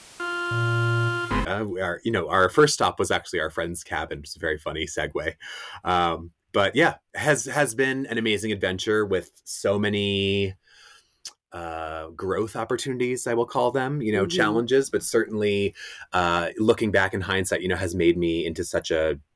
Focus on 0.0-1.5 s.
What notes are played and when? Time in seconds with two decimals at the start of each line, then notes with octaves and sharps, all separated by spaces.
0.20 F4
0.51 A#2
1.31 F#1 G#2 B3 C4